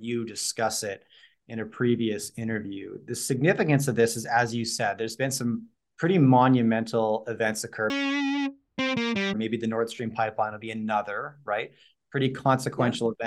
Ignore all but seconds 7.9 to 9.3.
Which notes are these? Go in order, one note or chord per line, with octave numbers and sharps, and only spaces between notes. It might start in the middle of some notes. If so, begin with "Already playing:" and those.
Already playing: C#4
C4
A#3
G3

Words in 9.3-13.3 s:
Maybe the nord stream pipeline will be another right? Pretty consequential yeah.